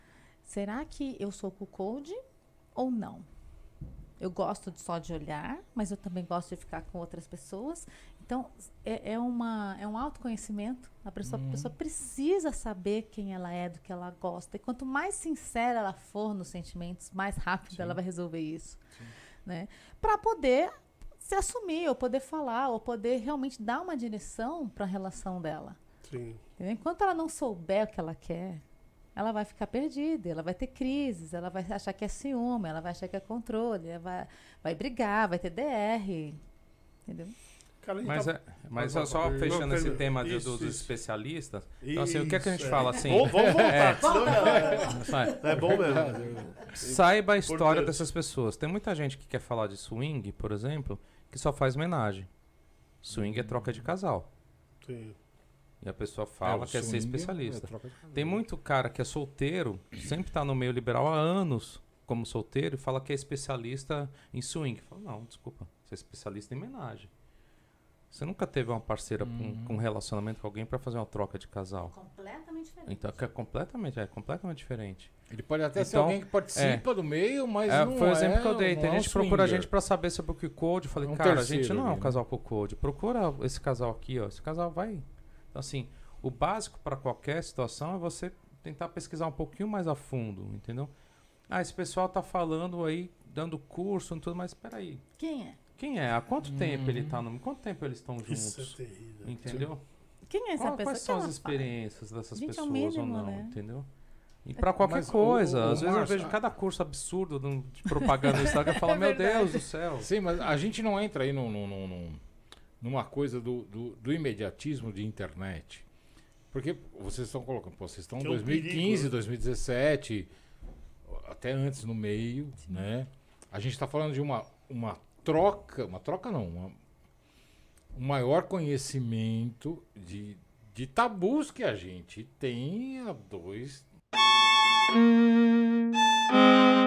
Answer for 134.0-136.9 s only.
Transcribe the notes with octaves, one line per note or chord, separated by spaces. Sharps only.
A5 C#6
A#3
A5
G#3 C4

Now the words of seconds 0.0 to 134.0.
Será que eu sou cuckold ou não? Eu gosto de- só de olhar, mas eu também gosto de ficar com outras pessoas. Então, é, é, uma, é um autoconhecimento. A pessoa, a pessoa precisa saber quem ela é, do que ela gosta. E quanto mais sincera ela for nos sentimentos, mais rápido ela vai resolver isso. Né? Para poder se assumir, ou poder falar, ou poder realmente dar uma direção para a relação dela. Sim. Entendeu? Enquanto ela não souber o que ela quer, ela vai ficar perdida, ela vai ter crises, ela vai achar que é ciúme, ela vai achar que é controle, ela vai, vai brigar, vai ter DR. Entendeu? Cara, Mas, tá- é, mas Vai, só vai, fechando esse tema isso, dos isso. especialistas. Então, assim, o que, é que a gente Isso, é. fala assim? Vamos, vamos voltar, É. é bom mesmo. Saiba a história dessas pessoas. Tem muita gente que quer falar de swing, por exemplo, que só faz homenagem. Swing é troca de casal. Sim. E a pessoa É, fala o que é ser swing especialista. é. Tem muito cara que é solteiro, sempre tá no meio liberal há anos como solteiro e fala que é especialista em swing. Fala, não, desculpa, você é especialista em homenagem. Você nunca teve uma parceira com, Uhum. com um relacionamento com alguém pra fazer uma troca de casal. Completamente diferente. Então é completamente, é completamente diferente. Ele pode até ser Então, alguém que participa do meio, mas É, não foi o é, exemplo que eu dei. não Tem é gente que procura a gente pra saber sobre o que code. Eu falei, É um cara, a terceiro gente não é um né? casal com code. Procura esse casal aqui, ó. Esse casal vai. Então, assim, o básico pra qualquer situação é você tentar pesquisar um pouquinho mais a fundo, entendeu? Ah, esse pessoal tá falando aí, dando curso e tudo, mas peraí. Quem é? Quem é? Há quanto tempo ele tá no. Quanto tempo eles estão Isso é juntos? terrível. Entendeu? Quem é essa Qual- pessoa? quais Que são as ela faz? experiências dessas Gente, é o pessoas ou mínimo, não, né? entendeu? E pra qualquer Mas o- coisa. o- o Às vezes eu Márcio- vejo cada curso absurdo do- de propaganda no Instagram e falo, É meu verdade. Deus do céu. Sim, mas a gente não entra aí num, num- num- num- numa coisa do, do, do imediatismo de internet. Porque vocês estão colocando, pô, vocês estão em é um 2015, perigo, né? 2017, até antes no meio, né? A gente está falando de uma, uma troca, uma troca não, uma, um maior conhecimento de, de tabus que a gente tem há dois